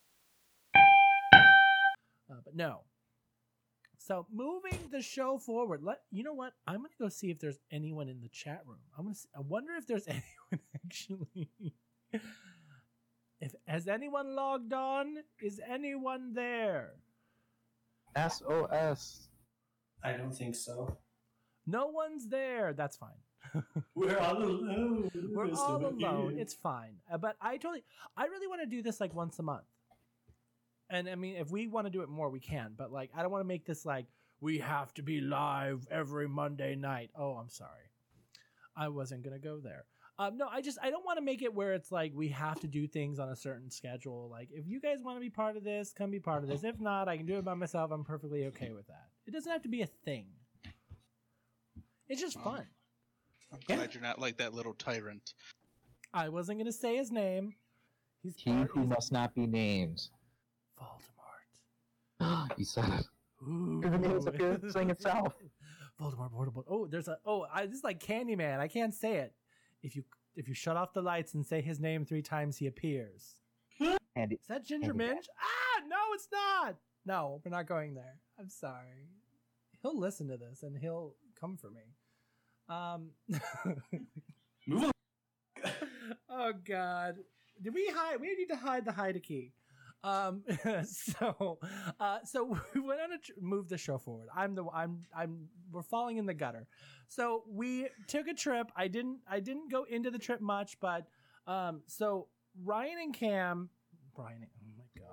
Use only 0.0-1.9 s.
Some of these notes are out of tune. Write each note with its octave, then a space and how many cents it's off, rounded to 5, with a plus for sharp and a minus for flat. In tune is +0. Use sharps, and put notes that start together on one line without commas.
G5 +15
G5 -10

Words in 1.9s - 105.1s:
Uh, but no. So moving the show forward, let you know what I'm gonna go see if there's anyone in the chat room. I'm gonna. See, I wonder if there's anyone actually. if has anyone logged on? Is anyone there? SOS. I don't think so. No one's there. That's fine. We're all alone. We're Mr. all McGee. alone. It's fine. Uh, but I totally, I really want to do this like once a month. And I mean, if we want to do it more, we can. But like, I don't want to make this like we have to be live every Monday night. Oh, I'm sorry. I wasn't gonna go there. Um, no, I just I don't want to make it where it's like we have to do things on a certain schedule. Like if you guys want to be part of this, come be part of this. If not, I can do it by myself. I'm perfectly okay with that. It doesn't have to be a thing. It's just fun. I'm Yeah. glad you're not like that little tyrant. I wasn't gonna say his name. He's He part, who must not be named. Voldemort. he said it. Ooh. The name's appearing itself. Voldemort, Voldemort. Oh, there's a. Oh, I, this is like Candyman. I can't say it. If you if you shut off the lights and say his name three times, he appears. And Is that Ginger Candyman. Minge? Ah, no, it's not. No, we're not going there. I'm sorry. He'll listen to this and he'll come for me. Um. Move on. oh God, did we hide? We need to hide the hide a key. Um. So, uh. So we went on a tr- move the show forward. I'm the. I'm. I'm. We're falling in the gutter. So we took a trip. I didn't. I didn't go into the trip much, but um. So Ryan and Cam. Brian. Oh my God.